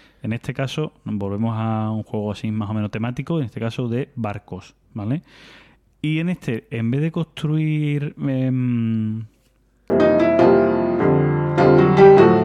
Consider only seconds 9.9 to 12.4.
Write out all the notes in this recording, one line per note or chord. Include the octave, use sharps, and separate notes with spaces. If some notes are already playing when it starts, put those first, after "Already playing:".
Already playing: F2 C3 E3 G3 A#3
D#4
E4
F2 C3 E3 F3 G3 A#3 F4
F2 D3 G3
F2 D3 F3 G3 F4
F#3 F#4
G3 G4
A2 F3 F#3 A3 F#4